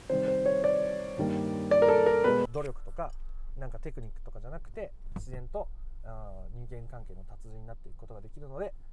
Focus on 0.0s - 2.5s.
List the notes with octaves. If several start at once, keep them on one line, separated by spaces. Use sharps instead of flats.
C3 D#3 G3 C5
C5
C#5
D5
G2 D#3 G3 A#3
D5
A#4
A4
A#4
B2 G#3 B4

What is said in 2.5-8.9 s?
努力とかなんかテクニックとかじゃなくて自然とあ人間関係の達人になっていくことができるので